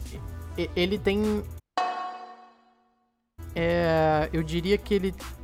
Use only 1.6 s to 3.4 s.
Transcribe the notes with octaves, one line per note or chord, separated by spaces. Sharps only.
A#3 F#4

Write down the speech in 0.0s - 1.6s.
Ele tem.